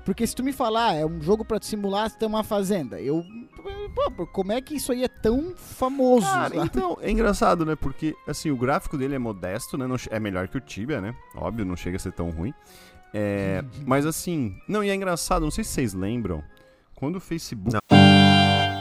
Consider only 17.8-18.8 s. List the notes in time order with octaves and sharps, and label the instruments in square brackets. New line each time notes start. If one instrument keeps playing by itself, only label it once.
[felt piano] G2 D3 [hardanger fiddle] F5 G5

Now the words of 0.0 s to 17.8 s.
Porque se tu me falar, ah, é um jogo pra te simular você tem uma fazenda, eu... Pô, como é que isso aí é tão famoso? Cara, sabe? então, é engraçado, né? Porque, assim, o gráfico dele é modesto, né? Não é melhor que o Tibia, né? Óbvio, não chega a ser tão ruim. É, mas, assim... Não, e é engraçado, não sei se vocês lembram. Quando o Facebook Não.